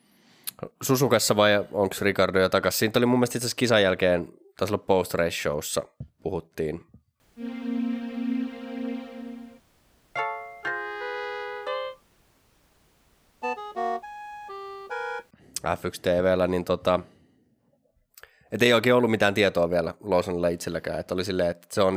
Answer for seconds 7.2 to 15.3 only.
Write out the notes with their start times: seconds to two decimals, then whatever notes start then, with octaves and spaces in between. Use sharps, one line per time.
7.35 A#3 C4
10.15 A4 C#5 F5 C7
10.65 F4 G#4 C5 G6 A#6
11.00 B4
11.67 C5 D5
13.43 B3 A5
13.57 G#4
13.76 A#3 F#4
14.03 G#5
14.48 G4
14.90 A#4 B4 G#5